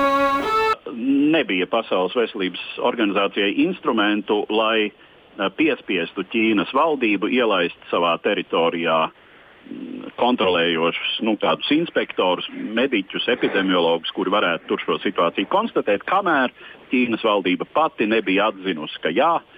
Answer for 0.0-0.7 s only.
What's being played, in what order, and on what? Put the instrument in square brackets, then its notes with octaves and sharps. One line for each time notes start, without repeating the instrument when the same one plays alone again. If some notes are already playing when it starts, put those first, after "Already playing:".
Already playing: [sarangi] C#4
A4